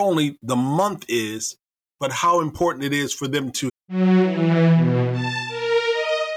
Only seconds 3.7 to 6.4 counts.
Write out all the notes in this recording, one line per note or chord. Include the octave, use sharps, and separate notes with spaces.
F#3
E3
B2
A5
A#4
D#5